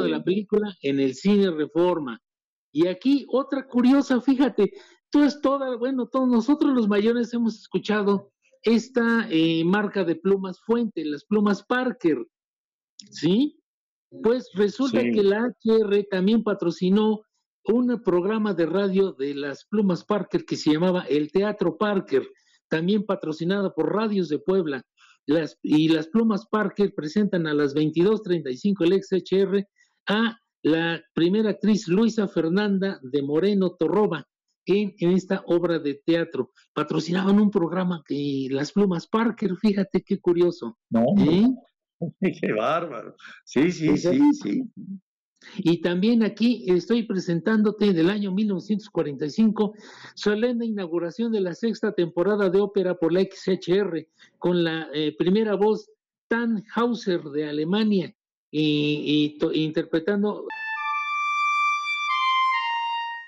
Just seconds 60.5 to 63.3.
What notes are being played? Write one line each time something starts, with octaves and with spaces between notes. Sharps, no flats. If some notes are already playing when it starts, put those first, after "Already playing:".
Already playing: A5
D6
C6
A#5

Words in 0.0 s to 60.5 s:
de la película en el Cine Reforma. Y aquí otra curiosa, fíjate, tú es toda, bueno, todos nosotros los mayores hemos escuchado esta eh, marca de plumas Fuente, las plumas Parker, ¿sí? Pues resulta que la HR también patrocinó un programa de radio de las plumas Parker que se llamaba El Teatro Parker, también patrocinada por Radios de Puebla. Las, y las plumas Parker presentan a las 22.35 el XHR a la primera actriz Luisa Fernanda de Moreno Torroba en, esta obra de teatro. Patrocinaban un programa que las plumas Parker, fíjate qué curioso. No, ¿Eh? qué bárbaro. Sí, sí, sí, sí. Y también aquí estoy presentándote del año 1945, solemne inauguración de la sexta temporada de ópera por la XHR, con la eh, primera voz Tannhauser de Alemania, y, interpretando